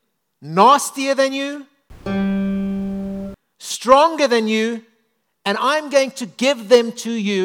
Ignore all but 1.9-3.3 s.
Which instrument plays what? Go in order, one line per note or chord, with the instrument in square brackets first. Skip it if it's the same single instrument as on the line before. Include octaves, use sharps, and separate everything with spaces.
[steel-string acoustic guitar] G3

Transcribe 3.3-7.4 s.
stronger than you, and I'm going to give them to you.